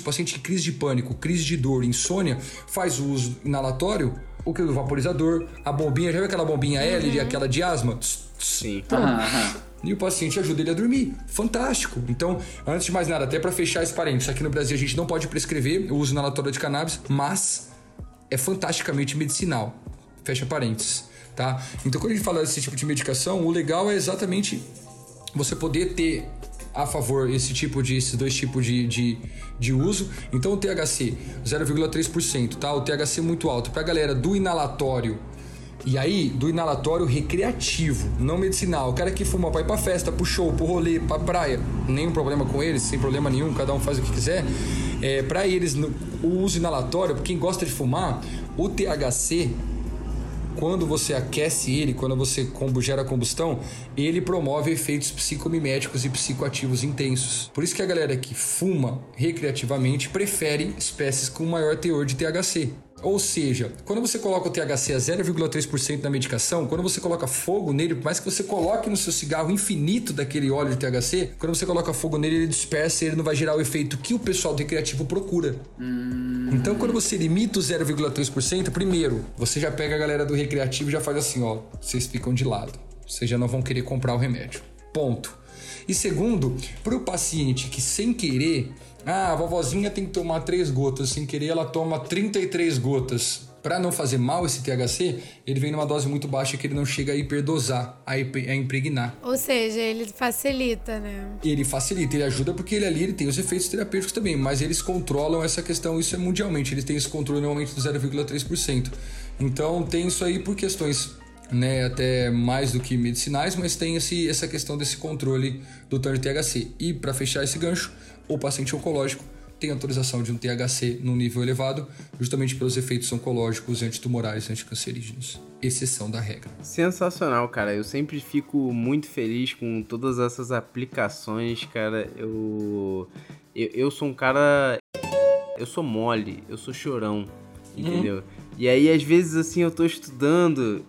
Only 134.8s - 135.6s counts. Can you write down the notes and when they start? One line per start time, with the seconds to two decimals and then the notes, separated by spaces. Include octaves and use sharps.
134.94 C5
135.03 A5
135.12 C#5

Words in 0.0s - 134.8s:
paciente em crise de pânico, crise de dor, insônia, faz o uso inalatório, o que o vaporizador, a bombinha, já viu aquela bombinha L, uhum. aquela de asma? Sim. Então, e o paciente ajuda ele a dormir. Fantástico. Então, antes de mais nada, até para fechar esse parênteses, aqui no Brasil a gente não pode prescrever o uso inalatório de cannabis, mas é fantasticamente medicinal. Fecha parênteses, tá? Então, quando a gente fala desse tipo de medicação, o legal é exatamente você poder ter a favor esse tipo de esses dois tipos de, de, de uso. Então o THC 0,3%, tá? O THC muito alto para a galera do inalatório e aí, do inalatório recreativo, não medicinal. O cara que fuma pra ir pra festa, pro show, pro rolê, pra praia, nenhum problema com eles, sem problema nenhum, cada um faz o que quiser. É, para eles, o uso inalatório, quem gosta de fumar, o THC, quando você aquece ele, quando você gera combustão, ele promove efeitos psicomiméticos e psicoativos intensos. Por isso que a galera que fuma recreativamente prefere espécies com maior teor de THC. Ou seja, quando você coloca o THC a 0,3% na medicação, quando você coloca fogo nele, por mais que você coloque no seu cigarro infinito daquele óleo de THC, quando você coloca fogo nele, ele dispersa e ele não vai gerar o efeito que o pessoal do recreativo procura. Hum. Então, quando você limita o 0,3%, primeiro, você já pega a galera do recreativo e já faz assim, ó, vocês ficam de lado. Vocês já não vão querer comprar o remédio. Ponto. E segundo, para o paciente que sem querer ah, a vovozinha tem que tomar 3 gotas, sem querer ela toma 33 gotas. Para não fazer mal esse THC, ele vem numa dose muito baixa que ele não chega a hiperdosar, a, impregnar. Ou seja, ele facilita, né? Ele facilita, ele ajuda porque ele ali ele tem os efeitos terapêuticos também, mas eles controlam essa questão, isso é mundialmente, eles têm esse controle normalmente do 0,3%. Então tem isso aí por questões né, até mais do que medicinais, mas tem esse, essa questão desse controle do tanto de THC. E para fechar esse gancho, o paciente oncológico tem autorização de um THC num nível elevado, justamente pelos efeitos oncológicos, antitumorais e anticancerígenos. Exceção da regra. Sensacional, cara. Eu sempre fico muito feliz com todas essas aplicações, cara. Eu, eu, eu sou um cara.